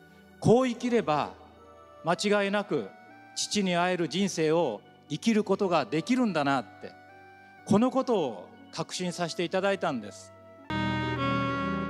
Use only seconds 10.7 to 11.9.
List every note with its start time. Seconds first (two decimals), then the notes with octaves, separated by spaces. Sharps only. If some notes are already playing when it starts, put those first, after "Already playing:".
Already playing: E2 B2 G3 D#4
11.18 C#4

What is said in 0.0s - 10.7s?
こう生きれば間違いなく父に会える人生を生きることができるんだなって。このことを確信させていただいたんです。